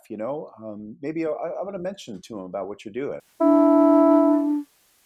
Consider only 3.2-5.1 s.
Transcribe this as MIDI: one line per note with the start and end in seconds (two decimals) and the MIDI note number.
3.41 4.59 62
3.41 4.52 64